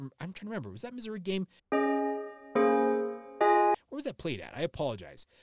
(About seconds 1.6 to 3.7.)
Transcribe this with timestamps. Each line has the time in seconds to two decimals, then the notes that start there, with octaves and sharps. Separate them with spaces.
1.72 C#4 G#4 D#5
2.55 A#3 C#4 G#4 C5
3.41 F4 G#4 D#5 G#5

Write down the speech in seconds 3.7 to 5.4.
Where was that played at? I apologize.